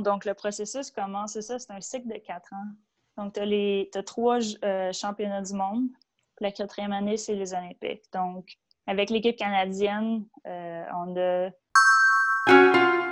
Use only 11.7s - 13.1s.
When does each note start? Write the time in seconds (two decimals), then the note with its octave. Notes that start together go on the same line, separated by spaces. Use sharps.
11.75 C#6 E6 G6
12.47 C#4 F#4 G#5
12.74 F4